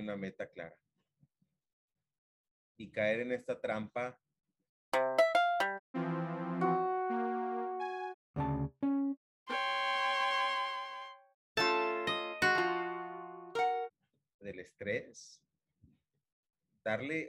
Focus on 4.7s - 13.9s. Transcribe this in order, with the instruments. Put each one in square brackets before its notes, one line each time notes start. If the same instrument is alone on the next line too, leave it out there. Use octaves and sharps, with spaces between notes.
[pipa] C3
E5
F5
G3
[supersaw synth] E3 F3 C4
[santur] F#4
[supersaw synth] A#3
G#5
[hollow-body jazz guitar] D2 C#3 A5
C#4
[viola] C#5 G5 [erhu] C6
[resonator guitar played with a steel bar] A3 C#4 F4 [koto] A5
[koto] D#5
[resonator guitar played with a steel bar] G#3 [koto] F#4
[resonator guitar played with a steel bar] F3 F4
A#4 F#5